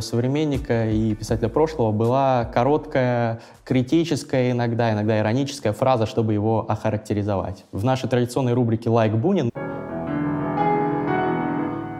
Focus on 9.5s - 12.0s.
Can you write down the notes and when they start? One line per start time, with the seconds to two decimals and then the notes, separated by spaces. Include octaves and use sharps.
9.55 E1 C#4 C#5
9.73 E1
9.89 E2
10.07 D3
10.23 E1
10.40 E1
10.56 E2 G#4 G#5
10.73 D3
10.91 E1
11.07 E1 F#4 F#5
11.25 E2
11.42 D3
11.59 A1